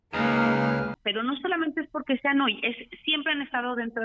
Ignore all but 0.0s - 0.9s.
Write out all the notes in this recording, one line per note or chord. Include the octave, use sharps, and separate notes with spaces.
C#2 A#3 D#4 G#4 B4 F5 F6